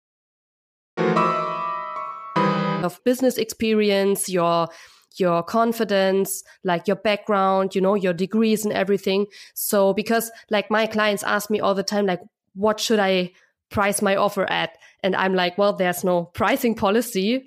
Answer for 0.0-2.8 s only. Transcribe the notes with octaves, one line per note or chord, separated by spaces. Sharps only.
E3 F3 A3 F#4 A#4
D#5 E5 B5 C#6 D6 E6
C#6
D#3 E3 G3 C5 B5 D#6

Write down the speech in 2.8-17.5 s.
of business experience, your, your confidence, like your background, you know, your degrees and everything. So because like my clients ask me all the time, like, what should I price my offer at? And I'm like, well, there's no pricing policy,